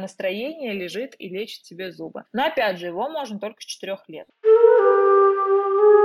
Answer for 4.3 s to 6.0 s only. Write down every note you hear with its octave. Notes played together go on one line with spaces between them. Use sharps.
A4
A#4
B4
G4
G#4